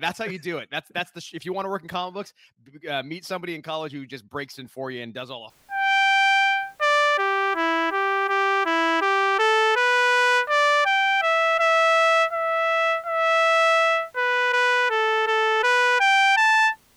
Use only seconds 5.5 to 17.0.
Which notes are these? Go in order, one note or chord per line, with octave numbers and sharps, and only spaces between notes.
G5
D5
G4
E4
G4
G4
E4
G4
A4
B4
D5
G5
E5
E5
E5
E5
B4
B4
A4
A4
B4
G5
A5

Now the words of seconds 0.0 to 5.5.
That's how you do it. That's that's the. Sh- if you want to work in comic books, uh, meet somebody in college who just breaks in for you and does all the